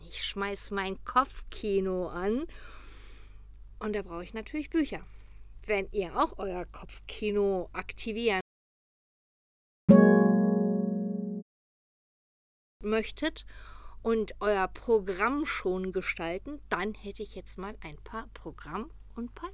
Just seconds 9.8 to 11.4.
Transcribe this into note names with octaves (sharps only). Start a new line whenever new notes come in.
F#3 G#3 A#3 C#5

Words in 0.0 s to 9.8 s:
Ich schmeiß mein Kopfkino an und da brauche ich natürlich Bücher. Wenn ihr auch euer Kopfkino aktivieren